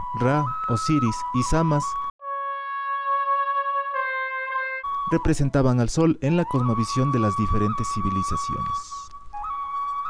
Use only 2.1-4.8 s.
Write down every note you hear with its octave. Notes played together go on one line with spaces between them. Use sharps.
C#5
C5
C5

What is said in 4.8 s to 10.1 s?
representaban al sol en la cosmovisión de las diferentes civilizaciones.